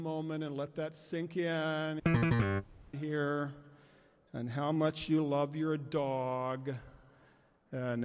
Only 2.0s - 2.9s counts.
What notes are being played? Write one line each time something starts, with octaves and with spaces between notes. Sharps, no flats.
E3
A#2
E3
A#2
G2